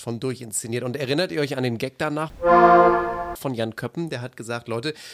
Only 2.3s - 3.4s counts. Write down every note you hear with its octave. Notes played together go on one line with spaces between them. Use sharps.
F3 A#3 F4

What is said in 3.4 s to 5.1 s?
von Jan Köppen? Der hat gesagt, Leute,